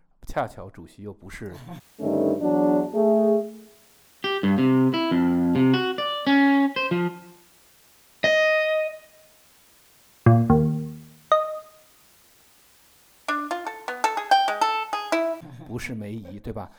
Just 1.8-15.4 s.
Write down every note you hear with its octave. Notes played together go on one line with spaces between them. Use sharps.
G2 D3 D#3 A3 C#4 D#4
E2 F#3 D4
A3 G#4
G4
G2
C3
E4
F2
C3
F#4
D5
C#4
C5
F3
D#5
A#2
D#2
D#5
D4
F4
A4
B3
A4
G#4
G5
G#3
A4
G#4
E4